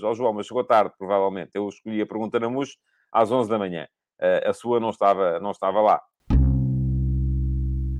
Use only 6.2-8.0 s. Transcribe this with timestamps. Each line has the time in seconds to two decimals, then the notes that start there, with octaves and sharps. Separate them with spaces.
6.30 C2 C#4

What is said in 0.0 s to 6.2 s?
Ó oh, João, mas chegou tarde, provavelmente. Eu escolhi a pergunta na MUS às 11 da manhã. Uh, a sua não estava, não estava lá.